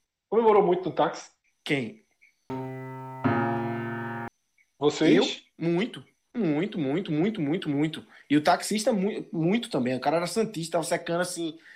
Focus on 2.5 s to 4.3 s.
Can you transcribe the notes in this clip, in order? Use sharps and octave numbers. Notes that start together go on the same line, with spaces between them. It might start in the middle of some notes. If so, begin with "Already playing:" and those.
Already playing: C3
A#2 C#3